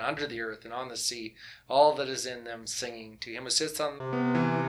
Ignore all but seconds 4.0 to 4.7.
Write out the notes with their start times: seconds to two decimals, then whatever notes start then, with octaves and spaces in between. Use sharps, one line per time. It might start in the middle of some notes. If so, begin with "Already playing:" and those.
Already playing: C3
4.13 B3
4.35 E3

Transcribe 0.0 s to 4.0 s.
under the earth and on the sea, all that is in them singing to him who sits on